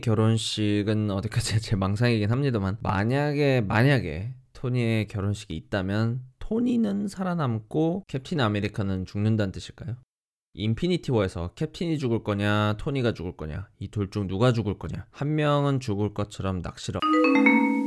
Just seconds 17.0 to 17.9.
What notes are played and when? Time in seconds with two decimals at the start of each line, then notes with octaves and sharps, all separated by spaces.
17.02 D#4
17.13 B4
17.24 C#4
17.35 A3
17.46 A#3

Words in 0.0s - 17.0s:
결혼식은 어디까지 제 망상이긴 합니다만 만약에 만약에 토니의 결혼식이 있다면 토니는 살아남고 캡틴 아메리카는 죽는다는 뜻일까요? 인피니티 워에서 캡틴이 죽을 거냐, 토니가 죽을 거냐, 이둘중 누가 죽을 거냐. 한 명은 죽을 것처럼 낚시를